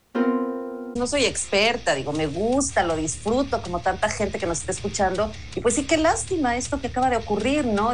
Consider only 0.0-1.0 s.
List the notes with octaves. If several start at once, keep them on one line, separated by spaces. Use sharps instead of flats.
B3 C4 F4 A#4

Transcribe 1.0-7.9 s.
no soy experta, digo, me gusta, lo disfruto, como tanta gente que nos está escuchando. Y pues sí, qué lástima esto que acaba de ocurrir, ¿no?